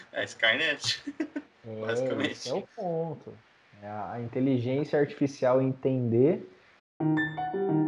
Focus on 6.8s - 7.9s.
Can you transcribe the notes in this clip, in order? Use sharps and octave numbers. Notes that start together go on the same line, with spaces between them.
D#3
A6
F#5
G3
D#3